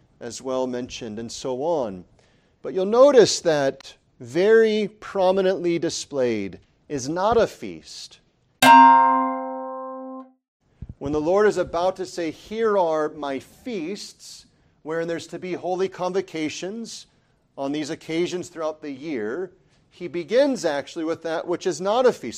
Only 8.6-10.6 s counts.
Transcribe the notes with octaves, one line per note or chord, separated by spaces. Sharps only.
C4 F5 A#5